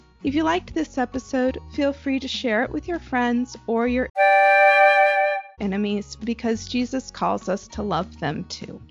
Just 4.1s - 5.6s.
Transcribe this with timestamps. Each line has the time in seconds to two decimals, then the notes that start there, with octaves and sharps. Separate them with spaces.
4.16 D5 G5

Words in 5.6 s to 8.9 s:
enemies because Jesus calls us to love them too.